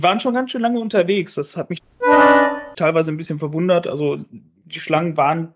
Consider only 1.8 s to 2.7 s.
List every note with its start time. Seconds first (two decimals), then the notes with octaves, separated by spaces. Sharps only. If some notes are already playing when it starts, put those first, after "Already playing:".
2.02 B4
2.07 D4
2.11 D#5
2.16 C#4
2.20 D5